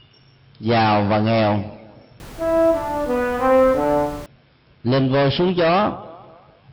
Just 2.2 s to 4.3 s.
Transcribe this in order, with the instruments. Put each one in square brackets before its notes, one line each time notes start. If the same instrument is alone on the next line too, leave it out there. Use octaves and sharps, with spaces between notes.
[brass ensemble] E4
D4
B3
C4
D3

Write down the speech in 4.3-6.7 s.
lên voi xuống gió,